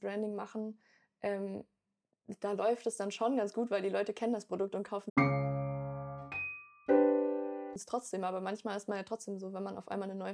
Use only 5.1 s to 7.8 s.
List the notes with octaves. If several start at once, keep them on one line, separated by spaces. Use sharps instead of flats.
C#2 C#3 D6 C7 C#7
D#7
D4 G4 B4 C5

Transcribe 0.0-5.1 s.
Branding machen. Ähm, da läuft es dann schon ganz gut, weil die Leute kennen das Produkt und kaufen